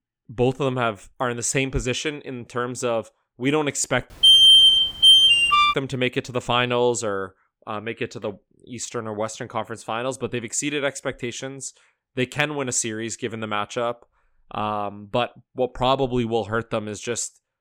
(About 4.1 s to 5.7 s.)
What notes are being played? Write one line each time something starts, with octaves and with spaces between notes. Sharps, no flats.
G7
G7
F7
D6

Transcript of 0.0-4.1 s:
both of them have are in the same position in terms of we don't expect